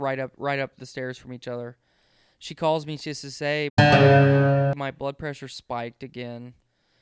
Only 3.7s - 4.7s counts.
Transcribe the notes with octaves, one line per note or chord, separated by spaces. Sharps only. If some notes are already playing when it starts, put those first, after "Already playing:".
D3
C#3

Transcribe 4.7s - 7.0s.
my blood pressure spiked again.